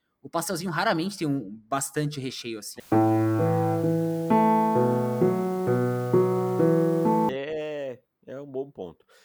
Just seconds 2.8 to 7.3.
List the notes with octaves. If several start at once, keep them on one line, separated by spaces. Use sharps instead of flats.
A2
E3
E3
A3
B2
F#3
B2
F#3
E3
A3